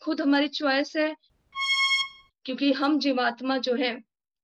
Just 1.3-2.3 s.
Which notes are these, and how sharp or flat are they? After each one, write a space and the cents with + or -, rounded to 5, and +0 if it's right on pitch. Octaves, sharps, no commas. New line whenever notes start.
C#6 -35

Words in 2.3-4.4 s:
क्योंकि हम जीवात्मा जो है